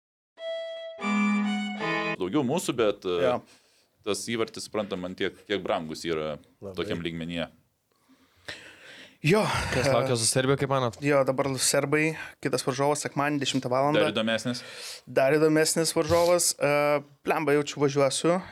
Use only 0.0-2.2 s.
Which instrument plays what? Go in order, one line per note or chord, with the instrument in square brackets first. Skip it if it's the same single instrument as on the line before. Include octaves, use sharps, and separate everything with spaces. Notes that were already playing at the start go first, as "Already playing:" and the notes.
[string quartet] E5
G#3 B3 D6
F#5
E3 G#3 A4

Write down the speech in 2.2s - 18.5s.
daugiau mūsų, bet Jo. ja. tas įvartis, suprantam, man tiek, kiek brangus yra Labai. tokiam lygmenyje. Jo. Kas laukia su Serbija, kaip manot? Jo, dabar serbai, kitas varžovas, sekmanį 10 val. Dar įdomesnis. Dar įdomesnis varžovas. Uh, Plemba jaučiu važiuosiu